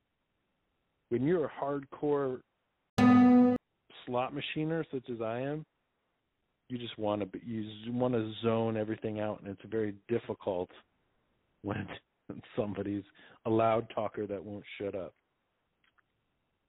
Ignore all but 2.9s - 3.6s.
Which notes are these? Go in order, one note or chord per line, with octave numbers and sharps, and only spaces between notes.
B3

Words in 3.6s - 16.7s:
slot machiner such as I am, you just want to be, you want to zone everything out, and it's very difficult when somebody's a loud talker that won't shut up.